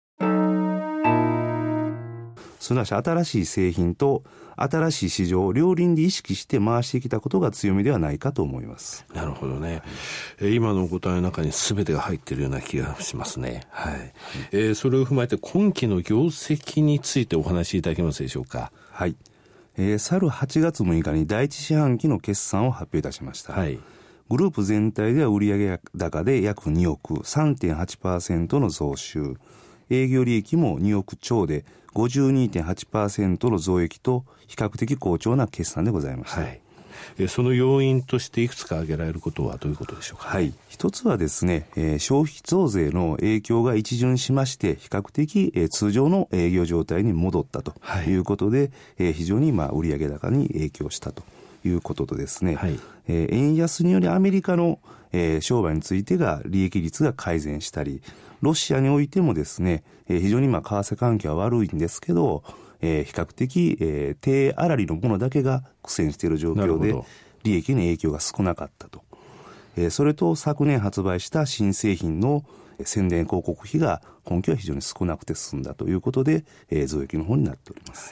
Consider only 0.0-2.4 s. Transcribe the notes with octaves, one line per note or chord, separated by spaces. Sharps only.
F#3 D#4 A4
A#2 E4 A5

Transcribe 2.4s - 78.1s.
すなわち新しい製品と新しい市場を両輪で意識して回してきたことが強みではないかと思います。なるほどね。えー、今のお答えの中に全てが入っているような気がしますね。はい。えー、それを踏まえて今期の業績についてお話しいただけますでしょうか？はい。えー、去る8月6日に第一四半期の決算を発表いたしました。はい。グループ全体では売上高で約2億3.8%の増収。営業利益も2億超で 52.8%の増益と比較的好調な決算でございました。はいその要因としていくつか挙げられることはどういうことでしょうか、はい。一つはですね、えー、消費増税の影響が一巡しまして、比較的、えー、通常の営業状態に戻ったということで、はい、えー、非常にまあ売上高に影響したということとですね、はい、えー、円安によりアメリカの、えー、商売についてが利益率が改善したり、ロシアにおいてもですね、えー、非常にまあ為替関係は悪いんですけど、えー、比較的、えー、低粗利のものだけが苦戦している状況で、利益に影響が少なかったと。えー、それと昨年発売した新製品の宣伝広告費が今期は非常に少なくて済んだということで、えー、増益の方になっております。